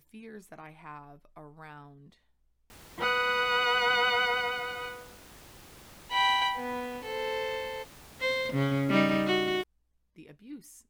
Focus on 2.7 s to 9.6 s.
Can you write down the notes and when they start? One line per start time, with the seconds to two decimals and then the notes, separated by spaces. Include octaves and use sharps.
2.99 B4 F#5 D#6 F#6
6.11 G5 B5
6.56 B3
7.04 A4 C5
8.20 C5
8.53 C#3 C#4
8.89 G3 D#4
9.26 F#4